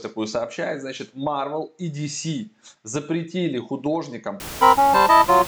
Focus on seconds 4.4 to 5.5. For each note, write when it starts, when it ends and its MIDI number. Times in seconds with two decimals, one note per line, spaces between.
4.62 4.72 60
4.62 4.72 70
4.62 4.72 83
4.77 4.93 61
4.94 5.06 55
4.94 5.06 72
4.94 5.06 81
5.09 5.21 64
5.09 5.21 75
5.09 5.21 81
5.28 5.41 54
5.28 5.41 65